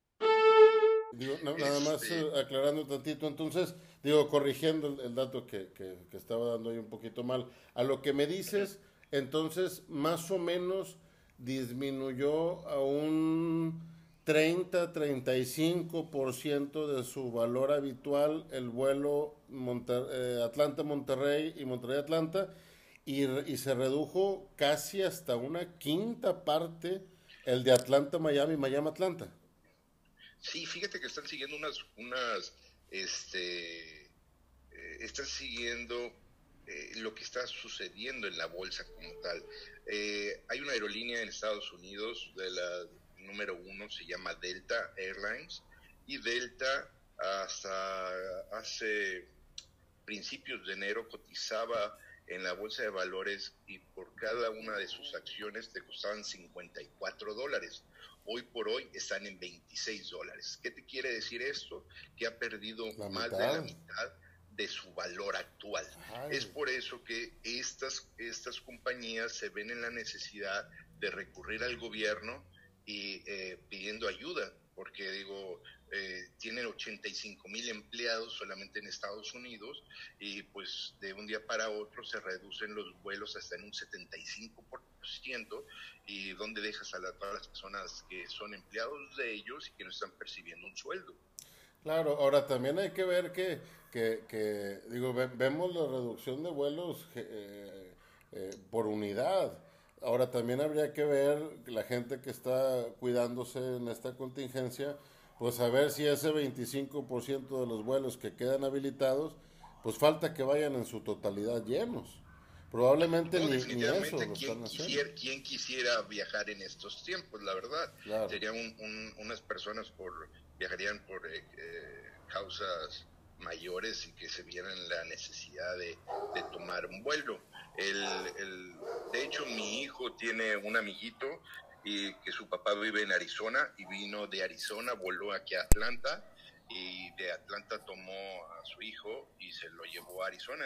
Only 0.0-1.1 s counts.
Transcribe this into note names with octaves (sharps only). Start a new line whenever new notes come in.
A4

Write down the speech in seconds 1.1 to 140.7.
Digo, no, nada este... más eh, aclarando un tantito, entonces, digo, corrigiendo el, el dato que, que, que, estaba dando ahí un poquito mal, a lo que me dices, entonces, más o menos disminuyó a un 30-35% de su valor habitual el vuelo eh, Atlanta-Monterrey y Monterrey-Atlanta y, y, se redujo casi hasta una quinta parte el de Atlanta-Miami, Miami-Atlanta. Sí, fíjate que están siguiendo unas, unas, este, eh, están siguiendo eh, lo que está sucediendo en la bolsa como tal. Eh, hay una aerolínea en Estados Unidos de la número uno se llama Delta Airlines y Delta hasta hace principios de enero cotizaba en la bolsa de valores y por cada una de sus acciones te costaban 54 dólares. Hoy por hoy están en 26 dólares. ¿Qué te quiere decir esto? Que ha perdido la más mitad. de la mitad de su valor actual. Ay. Es por eso que estas, estas compañías se ven en la necesidad de recurrir al gobierno y eh, pidiendo ayuda, porque digo, eh, tienen 85 mil empleados solamente en Estados Unidos y pues de un día para otro se reducen los vuelos hasta en un 75% y donde dejas a la, todas las personas que son empleados de ellos y que no están percibiendo un sueldo. Claro, ahora también hay que ver que, que, digo, ve, vemos la reducción de vuelos eh, eh, por unidad Ahora también habría que ver la gente que está cuidándose en esta contingencia, pues a ver si ese 25% de los vuelos que quedan habilitados, pues falta que vayan en su totalidad llenos. Probablemente no, ni, ni, eso lo ¿quién, quisiera, ¿quién quisiera viajar en estos tiempos? La verdad, claro. serían un, un, unas personas por viajarían por eh, eh, causas mayores y que se vieran la necesidad de, de tomar un vuelo. El, el, de hecho, mi hijo tiene un amiguito y que su papá vive en Arizona y vino de Arizona, voló aquí a Atlanta y de Atlanta tomó a su hijo y se lo llevó a Arizona.